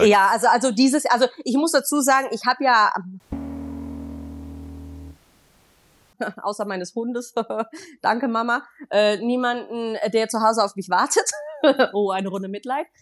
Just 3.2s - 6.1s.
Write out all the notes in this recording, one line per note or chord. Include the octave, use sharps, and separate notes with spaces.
D#2 A#3 C#4